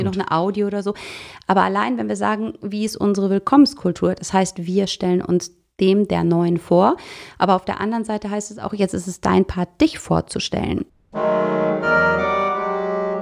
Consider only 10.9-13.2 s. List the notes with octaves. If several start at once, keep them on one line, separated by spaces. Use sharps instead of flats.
D#3 F#3 G#3 A3
E2 F#3 A#4 D5 D#5 F6
G3 D5 F#5 D6
F#3 G#3 G4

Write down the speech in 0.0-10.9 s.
irgendwie noch eine Audio oder so. Aber allein, wenn wir sagen, wie ist unsere Willkommenskultur? Das heißt, wir stellen uns dem der Neuen vor. Aber auf der anderen Seite heißt es auch, jetzt ist es dein Part, dich vorzustellen.